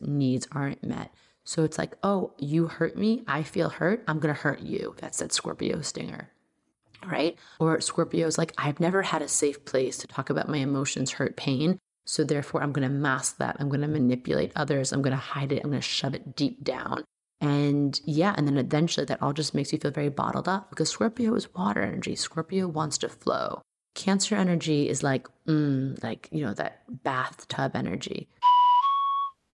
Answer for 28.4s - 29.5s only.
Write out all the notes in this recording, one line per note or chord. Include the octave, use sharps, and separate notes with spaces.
B5
C#6